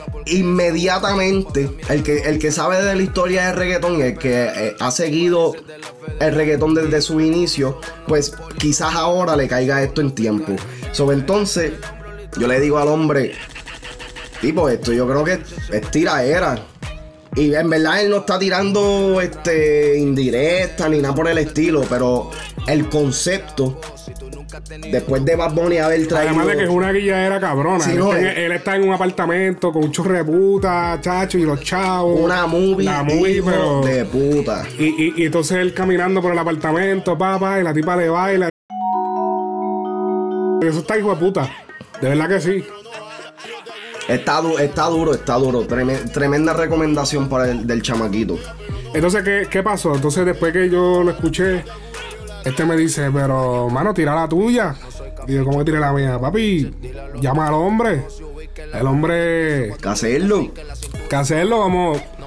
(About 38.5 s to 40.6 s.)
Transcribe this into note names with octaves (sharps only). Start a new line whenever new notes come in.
G#3 F#5
A#5
D#4 F#4 B5
B5
G#3 E5
D#4 F#4
G#3
D#4 F#4
G#3
D#4 F#4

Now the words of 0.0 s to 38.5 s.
inmediatamente, el que, el que sabe de la historia del reggaetón, el que eh, ha seguido el reggaetón desde su inicio, pues quizás ahora le caiga esto en tiempo. So, entonces, yo le digo al hombre, tipo, esto yo creo que es tiraera. Y en verdad él no está tirando este indirecta ni nada por el estilo, pero el concepto después de Bad Bunny haber traído Además de que es una guilladera cabrona. Sí, él, no, está en, él está en un apartamento con un chorre de puta, chacho, y los chavos. Una movie, La movie, hijo pero. de puta. Y, y, y entonces él caminando por el apartamento, papá, y la tipa le baila.